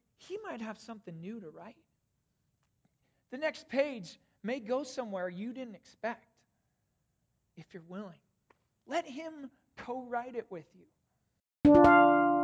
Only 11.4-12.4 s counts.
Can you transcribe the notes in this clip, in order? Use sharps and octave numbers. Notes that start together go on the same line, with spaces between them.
D4
F4
F5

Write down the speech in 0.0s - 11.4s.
he might have something new to write. The next page may go somewhere you didn't expect if you're willing. Let him co write it with you.